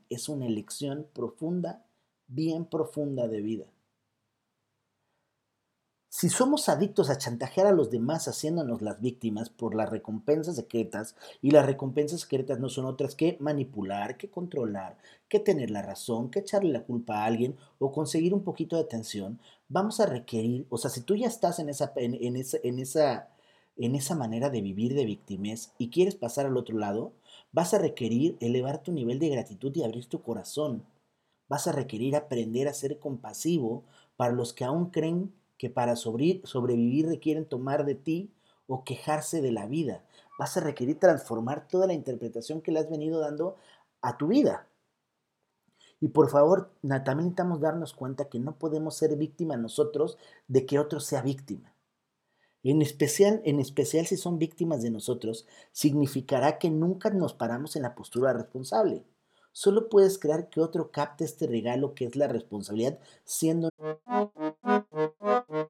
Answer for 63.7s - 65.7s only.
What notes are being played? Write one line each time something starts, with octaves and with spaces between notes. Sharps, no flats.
D#3
G#3 B3
D#3
G#3 B3
D#3
G#3 B3
D#3